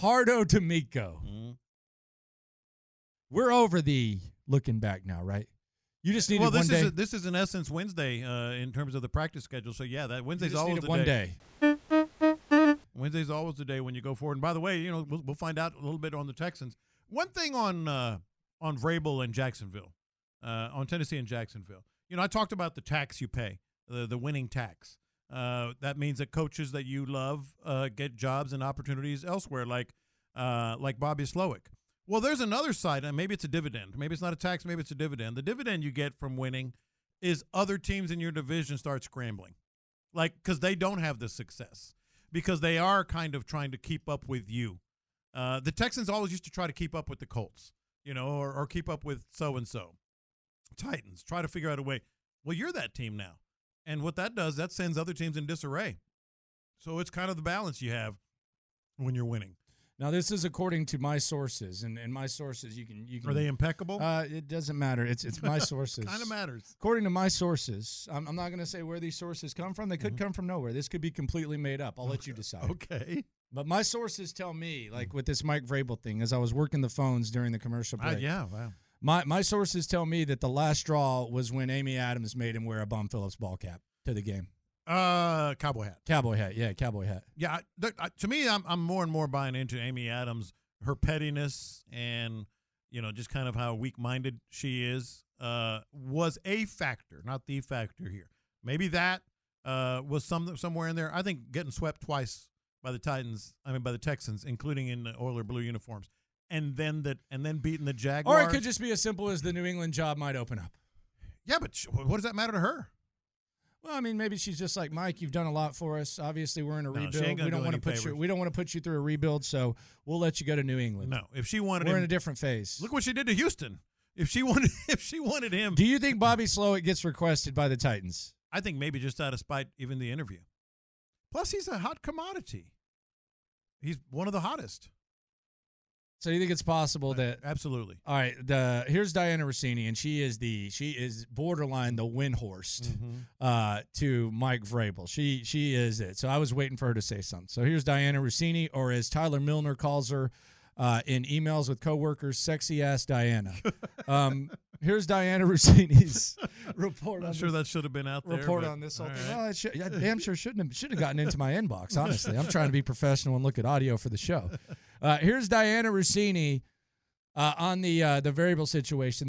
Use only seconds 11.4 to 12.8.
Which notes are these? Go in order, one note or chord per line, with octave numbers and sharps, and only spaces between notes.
D4
D#4
D#4
D4
D#4
D4